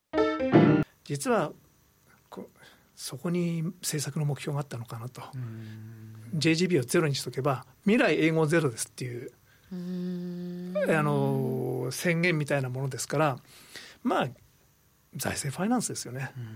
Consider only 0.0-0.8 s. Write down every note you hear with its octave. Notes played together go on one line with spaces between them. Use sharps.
D#4 A4
C4
A#2 D3 E3 F3 G3 A3
D3 D#3 G3